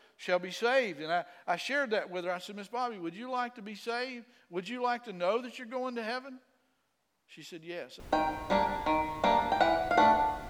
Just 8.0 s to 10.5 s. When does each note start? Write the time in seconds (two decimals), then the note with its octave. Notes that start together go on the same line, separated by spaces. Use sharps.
8.12 D#3 G5
8.50 G3 A#3 D4
8.86 D#3
9.24 G3 A#3 D4
9.52 G5
9.60 E3 F#5
9.91 F5
9.97 A3 D4 F#5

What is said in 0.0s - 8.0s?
shall be saved. And I, I shared that with her. I said, Miss Bobby, would you like to be saved? Would you like to know that you're going to heaven? She said, Yes.